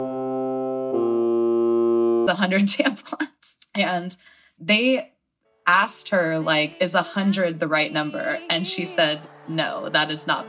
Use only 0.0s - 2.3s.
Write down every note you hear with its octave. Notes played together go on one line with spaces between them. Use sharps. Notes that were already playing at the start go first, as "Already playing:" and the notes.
Already playing: C3
A#2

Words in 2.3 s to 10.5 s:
100 tampons. And they asked her like is 100 the right number? And she said, "No, that is not